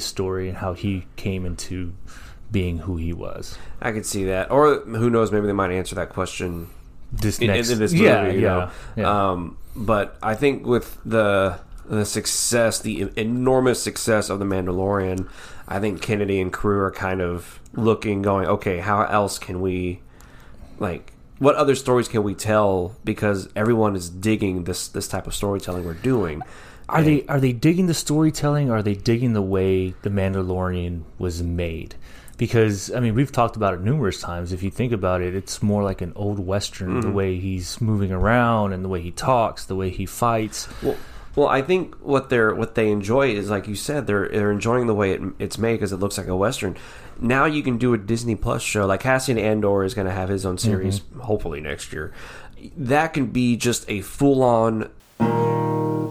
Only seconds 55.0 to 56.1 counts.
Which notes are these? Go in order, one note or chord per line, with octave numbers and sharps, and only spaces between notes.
A#2 D#3 G3 A#3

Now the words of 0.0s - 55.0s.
story and how he came into being who he was. I could see that. Or who knows, maybe they might answer that question This next, this movie. yeah, you yeah, know? yeah. Um, but I think with the the success, the enormous success of the Mandalorian, I think Kennedy and crew are kind of looking, going, okay, how else can we, like, what other stories can we tell? Because everyone is digging this this type of storytelling we're doing. Are they are they digging the storytelling? Or are they digging the way the Mandalorian was made? Because I mean, we've talked about it numerous times. If you think about it, it's more like an old western. Mm-hmm. The way he's moving around and the way he talks, the way he fights. Well, well, I think what they're what they enjoy is like you said, they're they're enjoying the way it, it's made because it looks like a western. Now you can do a Disney Plus show like Cassian Andor is going to have his own series hopefully next year. That can be just a full on